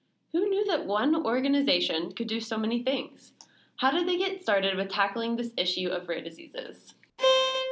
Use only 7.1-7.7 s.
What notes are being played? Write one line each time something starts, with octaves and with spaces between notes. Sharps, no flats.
C5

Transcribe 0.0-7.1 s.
Who knew that one organization could do so many things? How did they get started with tackling this issue of rare diseases?